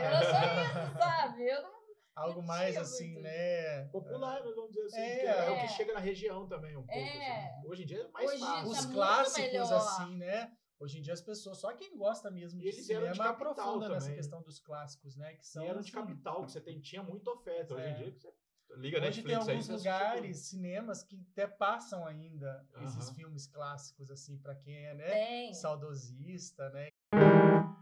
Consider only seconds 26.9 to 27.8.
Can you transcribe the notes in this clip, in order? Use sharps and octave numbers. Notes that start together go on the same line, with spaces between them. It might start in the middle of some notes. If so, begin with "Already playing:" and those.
D#3 E3 G3 G#3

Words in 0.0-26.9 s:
Era só isso, sabe? Eu não... Algo mais assim, né? Popular, vamos dizer assim, É. que é, o É. que chega na região também um pouco. É. assim. Hoje em dia é mais Hoje fácil. tá Os clássicos, melhor. assim, né? Hoje em dia as pessoas, só quem gosta mesmo de eles de cinema capital aprofunda nessa também. questão dos clássicos, né? Que são E eram de assim, capital, que você tem, tinha muita oferta. Hoje É. em dia, você liga Hoje tem Netflix aí, alguns lugares, cinemas, que até passam ainda esses filmes clássicos, assim, pra quem é, né? Tem. Saudosista, né?